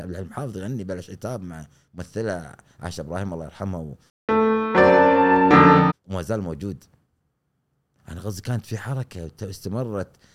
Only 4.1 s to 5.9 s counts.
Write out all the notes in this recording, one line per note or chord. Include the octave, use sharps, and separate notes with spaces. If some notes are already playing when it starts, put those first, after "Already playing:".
A3
F#2 F#3 C4 A#4 D5 A5
F2 D3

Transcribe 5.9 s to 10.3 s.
وما زال موجود. أنا قصدي كانت في حركة استمرت